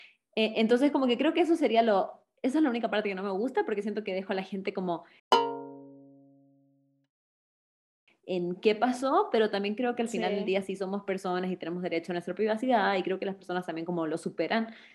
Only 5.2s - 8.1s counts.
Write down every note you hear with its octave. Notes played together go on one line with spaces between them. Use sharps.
C#3 A#4 B5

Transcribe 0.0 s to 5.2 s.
Eh, entonces como que creo que eso sería lo, esa es la única parte que no me gusta porque siento que dejo a la gente como